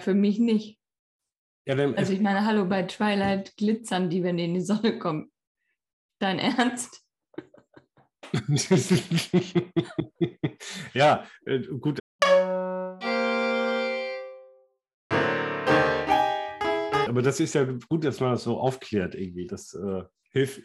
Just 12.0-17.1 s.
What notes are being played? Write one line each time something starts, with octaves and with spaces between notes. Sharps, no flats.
F#3 C#5
A#3 G4 C5
A2 D3 F#3 A#3 C4
D#2 D3 D#3 D#4 G4 C5
D#4 G4 G5 G#5
E4 G#4
D3 G#4 D#6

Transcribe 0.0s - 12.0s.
für mich nicht. Ja, also ich meine, hallo, bei Twilight glitzern die, wenn die in die Sonne kommen. Dein Ernst? ja, äh, gut,